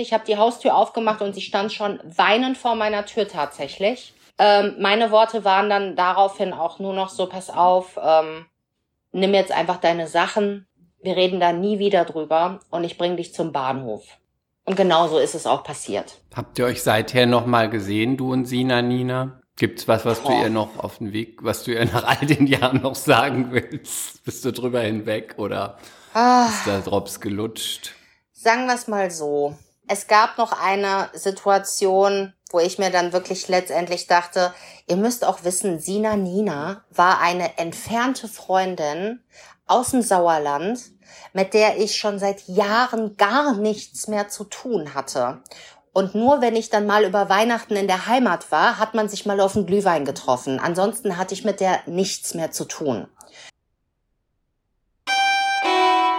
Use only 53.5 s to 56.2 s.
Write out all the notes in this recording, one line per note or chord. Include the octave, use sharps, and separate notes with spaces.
G5
E4 F#4